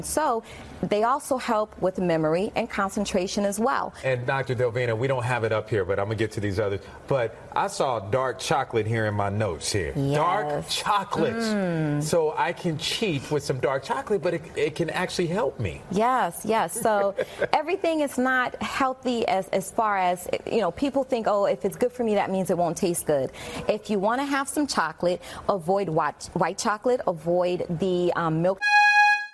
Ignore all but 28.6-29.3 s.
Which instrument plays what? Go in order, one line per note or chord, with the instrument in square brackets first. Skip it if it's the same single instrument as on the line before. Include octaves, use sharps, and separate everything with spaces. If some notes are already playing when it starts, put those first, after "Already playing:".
[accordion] G#5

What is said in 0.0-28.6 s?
So, they also help with memory and concentration as well. And Dr. Delvina, we don't have it up here, but I'm going to get to these others. But I saw dark chocolate here in my notes here. Yes. Dark chocolate. Mm. So I can cheat with some dark chocolate, but it, it can actually help me. Yes, yes. So everything is not healthy as, as far as, you know, people think, oh, if it's good for me, that means it won't taste good. If you want to have some chocolate, avoid white, white chocolate, avoid the um, milk